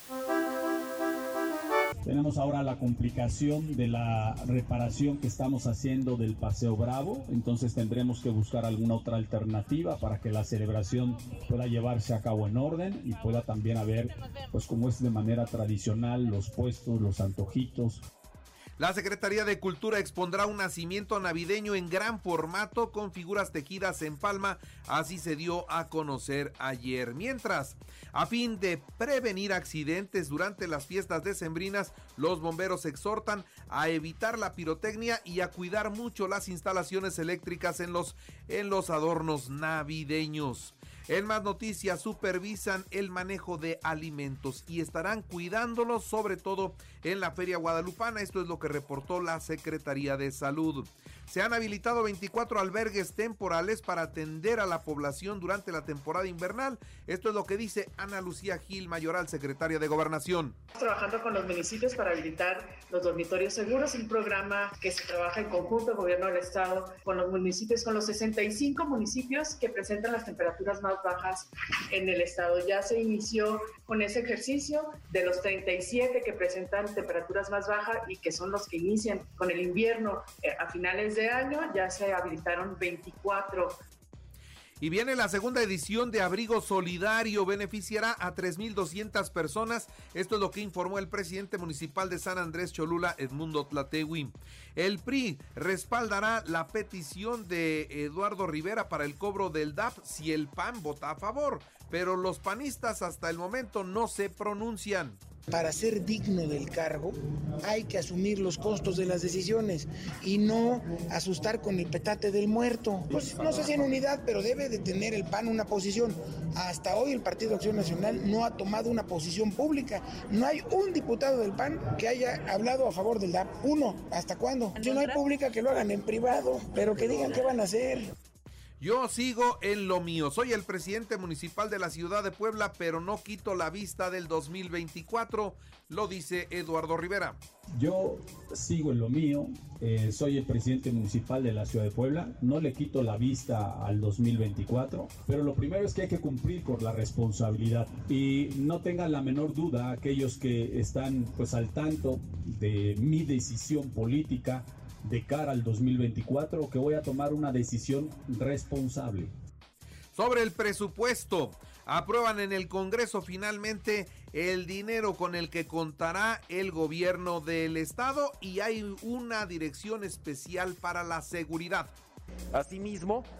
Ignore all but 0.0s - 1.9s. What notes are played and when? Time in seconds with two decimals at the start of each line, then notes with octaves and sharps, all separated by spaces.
0.09 C4
0.28 E4 G4
0.45 C4
0.62 E4 G4
0.80 C4
0.99 E4 G4
1.16 C4
1.34 E4 G4
1.51 D#4
1.68 F#4 A4 D5 F#5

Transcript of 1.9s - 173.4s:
Tenemos ahora la complicación de la reparación que estamos haciendo del Paseo Bravo, entonces tendremos que buscar alguna otra alternativa para que la celebración pueda llevarse a cabo en orden y pueda también haber, pues como es de manera tradicional, los puestos, los antojitos, la Secretaría de Cultura expondrá un nacimiento navideño en gran formato con figuras tejidas en palma, así se dio a conocer ayer. Mientras, a fin de prevenir accidentes durante las fiestas decembrinas, los bomberos exhortan a evitar la pirotecnia y a cuidar mucho las instalaciones eléctricas en los, en los adornos navideños. En más noticias, supervisan el manejo de alimentos y estarán cuidándolos sobre todo en la Feria Guadalupana. Esto es lo que reportó la Secretaría de Salud. Se han habilitado 24 albergues temporales para atender a la población durante la temporada invernal. Esto es lo que dice Ana Lucía Gil, mayoral secretaria de Gobernación. Trabajando con los municipios para habilitar los dormitorios seguros, un programa que se trabaja en conjunto, el gobierno del estado, con los municipios, con los 65 municipios que presentan las temperaturas más bajas en el estado. Ya se inició con ese ejercicio de los 37 que presentan temperaturas más bajas y que son los que inician con el invierno eh, a finales de año, ya se habilitaron 24 y viene la segunda edición de Abrigo Solidario, beneficiará a 3.200 personas. Esto es lo que informó el presidente municipal de San Andrés Cholula, Edmundo Tlatewi. El PRI respaldará la petición de Eduardo Rivera para el cobro del DAP si el PAN vota a favor, pero los panistas hasta el momento no se pronuncian. Para ser digno del cargo hay que asumir los costos de las decisiones y no asustar con el petate del muerto. Pues no sé si en unidad, pero debe de tener el PAN una posición. Hasta hoy el Partido Acción Nacional no ha tomado una posición pública. No hay un diputado del PAN que haya hablado a favor del DAP. Uno. ¿Hasta cuándo? Si no hay pública, que lo hagan en privado, pero que digan qué van a hacer. Yo sigo en lo mío. Soy el presidente municipal de la ciudad de Puebla, pero no quito la vista del 2024, lo dice Eduardo Rivera. Yo sigo en lo mío. Eh, soy el presidente municipal de la ciudad de Puebla. No le quito la vista al 2024, pero lo primero es que hay que cumplir con la responsabilidad. Y no tengan la menor duda aquellos que están pues al tanto de mi decisión política de cara al 2024 que voy a tomar una decisión responsable. Sobre el presupuesto, aprueban en el Congreso finalmente el dinero con el que contará el gobierno del estado y hay una dirección especial para la seguridad. Asimismo,